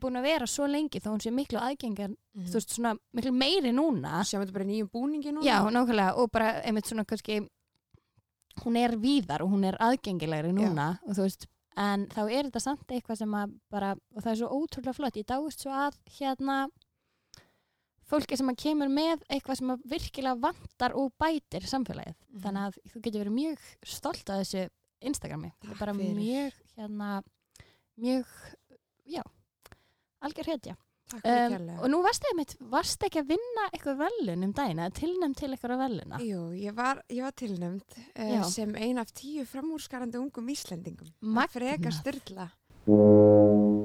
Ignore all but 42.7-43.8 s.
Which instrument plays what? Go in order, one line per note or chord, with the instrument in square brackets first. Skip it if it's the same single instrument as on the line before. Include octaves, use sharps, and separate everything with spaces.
[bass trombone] G#2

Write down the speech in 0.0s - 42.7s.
búin að vera svo lengi þó hún sé miklu aðgengar Mhm. þú veist, svona miklu meiri núna. Sjáum þetta bara í nýjum búningi núna? Já, nákvæmlega, og bara einmitt svona kannski hún er víðar og hún er aðgengilegri núna og þú veist, en þá er þetta samt eitthvað sem að bara, og það er svo ótrúlega flott ég dáist svo að hérna fólki sem að kemur með eitthvað sem að virkilega vantar og bætir samfélagið, Mhm. þannig að þú getur verið mjög stolt af þessu Instagrami, þetta er bara fyrir. mjög hérna, mjög já, algjör hetja um, og nú einmitt, varstu ekki að vinna eitthvað velun um daginn, eða tilnæmt til eitthvað veluna Jú, ég var, ég var tilnæmt uh, sem ein af tíu framúrskarandi ungum Íslendingum. Magnað. Freka styrla.